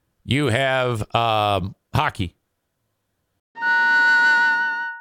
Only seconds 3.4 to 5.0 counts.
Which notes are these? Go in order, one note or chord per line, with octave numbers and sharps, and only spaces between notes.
A#5 F#6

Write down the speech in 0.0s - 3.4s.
you have um, hockey.